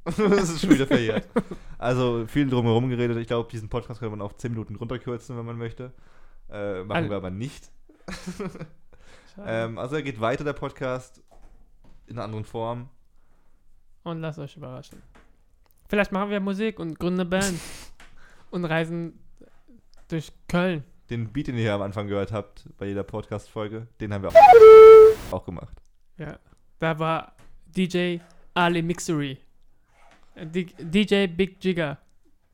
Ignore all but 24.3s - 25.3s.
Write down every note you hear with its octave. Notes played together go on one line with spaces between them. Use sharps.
E5
G#5
F#5
A#4
A4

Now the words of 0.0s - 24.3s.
das ist schon wieder verjährt. Also viel drumherum geredet. Ich glaube, diesen Podcast könnte man auf 10 Minuten runterkürzen, wenn man möchte. Äh, machen Alle- wir aber nicht. Ähm, also er geht weiter, der Podcast. In einer anderen Form. Und lasst euch überraschen. Vielleicht machen wir Musik und gründen eine Band. und reisen durch Köln. Den Beat, den ihr hier am Anfang gehört habt, bei jeder Podcast-Folge, den haben wir